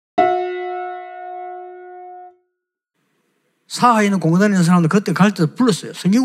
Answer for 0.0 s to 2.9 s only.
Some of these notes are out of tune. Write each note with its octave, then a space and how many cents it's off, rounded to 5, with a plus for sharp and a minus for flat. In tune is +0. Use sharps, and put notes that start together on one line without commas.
F#4 -40 E5 +0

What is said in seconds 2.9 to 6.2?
사하에 있는 공단에 있는 사람들 그때 갈때 불렀어요. 성경